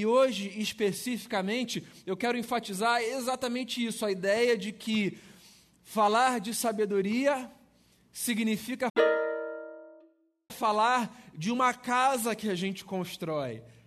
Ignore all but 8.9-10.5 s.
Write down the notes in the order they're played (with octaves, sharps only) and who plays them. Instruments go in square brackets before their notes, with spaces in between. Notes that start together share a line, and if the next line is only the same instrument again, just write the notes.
[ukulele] E4 A#4 D5 D#5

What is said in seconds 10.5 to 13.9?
falar de uma casa que a gente constrói.